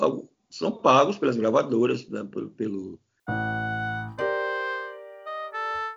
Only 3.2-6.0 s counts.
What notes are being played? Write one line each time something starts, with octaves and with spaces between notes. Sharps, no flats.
A1 F#5
G4 A#4 C5 D5
D#5
A4